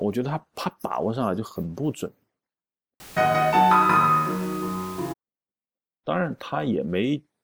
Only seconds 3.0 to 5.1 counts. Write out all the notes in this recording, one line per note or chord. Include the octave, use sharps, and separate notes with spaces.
D#2 D#5 F#5
D#5 F#5
D#3 F#3 F#5 A5
B5 D#6
D#2 B5 D#6
D#3 F#3
F#2
C#3 E3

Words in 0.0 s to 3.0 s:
我觉得他他把握上海就很不准。